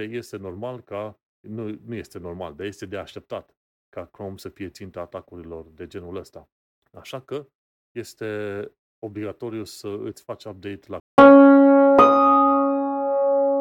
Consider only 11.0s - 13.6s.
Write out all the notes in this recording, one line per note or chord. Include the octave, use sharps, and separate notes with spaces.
C#4
D#6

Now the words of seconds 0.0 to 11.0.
este normal ca, nu, nu este normal, dar este de așteptat ca Chrome să fie ținta atacurilor de genul ăsta. Așa că este obligatoriu să îți faci update la